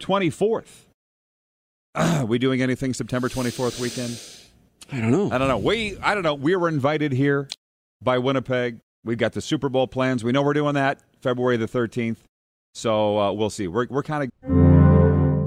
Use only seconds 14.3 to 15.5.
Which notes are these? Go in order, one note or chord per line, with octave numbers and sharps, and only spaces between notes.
F2 D3 G3 C4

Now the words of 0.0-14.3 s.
24th. Ah, we doing anything September 24th weekend? I don't know. I don't know. We I don't know. We were invited here by Winnipeg. We've got the Super Bowl plans. We know we're doing that February the 13th. So uh, we'll see. We're we're kind of